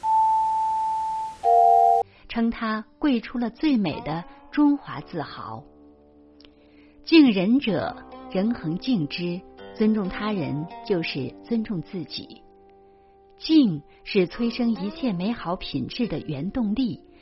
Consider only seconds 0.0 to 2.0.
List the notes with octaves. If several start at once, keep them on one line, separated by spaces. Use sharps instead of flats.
A5
A#4 F5 G5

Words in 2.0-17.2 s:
称他跪出了最美的中华自豪。敬人者，人恒敬之；尊重他人，就是尊重自己。静是催生一切美好品质的原动力。